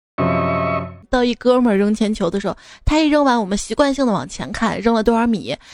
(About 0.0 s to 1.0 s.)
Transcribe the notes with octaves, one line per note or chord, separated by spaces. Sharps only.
F#2 C3 F3 D#5 E5 C#6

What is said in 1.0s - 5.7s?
到一哥们儿扔铅球的时候，他一扔完，我们习惯性的往前看，扔了多少米，